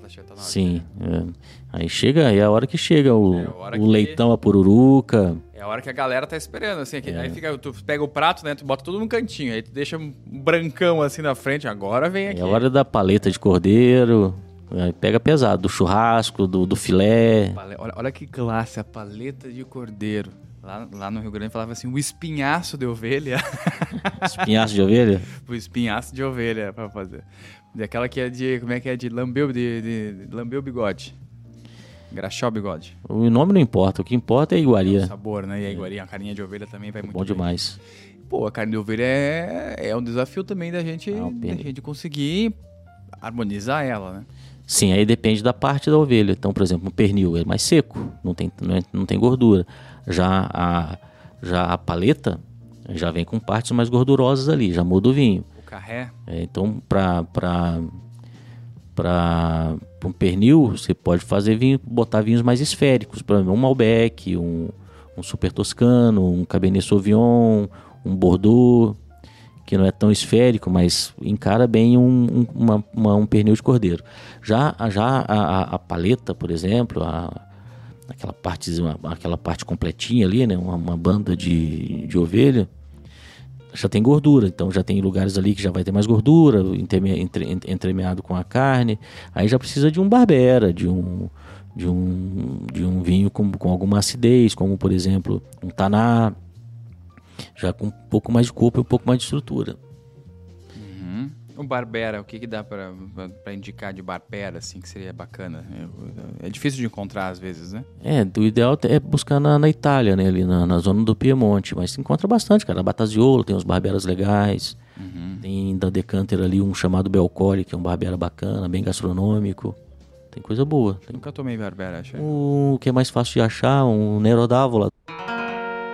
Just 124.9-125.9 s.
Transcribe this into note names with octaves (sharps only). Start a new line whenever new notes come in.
E3 A#4
F#3
A#3
G#3
F#3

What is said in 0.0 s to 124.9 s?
tá chegando. Tá Sim. É. Aí chega, aí é a hora que chega o, é o que... leitão, a pururuca. É a hora que a galera tá esperando, assim. É. Aí fica, tu pega o prato, né? Tu bota tudo num cantinho. Aí tu deixa um brancão assim na frente. Agora vem aqui. É a hora da paleta de cordeiro. Aí pega pesado, do churrasco, do, do filé. Olha, olha que classe, a paleta de cordeiro. Lá, lá no Rio Grande falava assim, o espinhaço de ovelha. Espinhaço de ovelha? o espinhaço de ovelha para fazer. Daquela que é de, como é que é, de lamber, de, de, de lamber o bigode. O bigode. O nome não importa, o que importa é a iguaria. É o sabor, né? E a iguaria, a carinha de ovelha também vai muito Bom bem. demais. Pô, a carne de ovelha é, é um desafio também da gente, ah, da gente conseguir harmonizar ela, né? Sim, aí depende da parte da ovelha. Então, por exemplo, o pernil é mais seco, não tem, não, é, não tem gordura. Já a, já a paleta já vem com partes mais gordurosas ali, já muda o vinho. O carré? É, então, para para um pernil, você pode fazer vinho, botar vinhos mais esféricos, para um Malbec, um, um Super Toscano, um Cabernet Sauvignon, um Bordeaux que não é tão esférico, mas encara bem um, uma, uma, um pernil de cordeiro. Já, já a, a paleta, por exemplo, a, aquela, parte, aquela parte completinha ali, né, uma, uma banda de, de ovelha, já tem gordura, então já tem lugares ali que já vai ter mais gordura, entreme, entre, entremeado com a carne. Aí já precisa de um barbera, de um, de um, de um vinho com, com alguma acidez, como por exemplo um taná, já com um pouco mais de corpo e um pouco mais de estrutura. Uhum. O Barbera, o que, que dá para indicar de Barbera, assim, que seria bacana? É, é, difícil de encontrar às vezes, né? É, o ideal é buscar na, na Itália, né, ali na, na, zona do Piemonte, mas se encontra bastante, cara. Bataziolo tem uns Barberas legais, uhum. tem da Decanter ali um chamado Belcore, que é um Barbera bacana, bem gastronômico. Tem coisa boa. Tem... Nunca tomei Barbera, achei. O que é mais fácil de achar, um Nerodávola